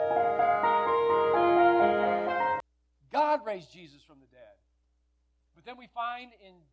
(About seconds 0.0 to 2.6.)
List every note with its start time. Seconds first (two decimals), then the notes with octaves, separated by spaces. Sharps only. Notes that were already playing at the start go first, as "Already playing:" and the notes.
Already playing: A#4 D#5 F5 G#5
0.11 G#5
0.16 G#3 F5
0.39 G#3 F5
0.63 A#4 A#5
0.86 A#4 C6
1.10 G#3 A#5
1.33 F4 G#5
1.56 A#4 F5
1.80 G#3 F5
2.03 F3 F5
2.26 C5 F5
2.40 A#5